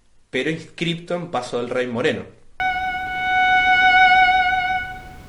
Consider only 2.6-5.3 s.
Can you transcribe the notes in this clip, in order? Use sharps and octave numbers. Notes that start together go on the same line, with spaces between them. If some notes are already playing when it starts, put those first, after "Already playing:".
Already playing: F#5
F#5